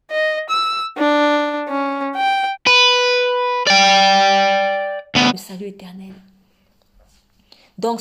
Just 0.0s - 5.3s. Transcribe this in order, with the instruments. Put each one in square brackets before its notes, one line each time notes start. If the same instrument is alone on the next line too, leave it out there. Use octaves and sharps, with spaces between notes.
[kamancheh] D#5
E6
D4
C#4
G5
[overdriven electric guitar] B4
D5 G5
D2 B3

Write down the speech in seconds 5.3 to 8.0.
le salut éternel. Donc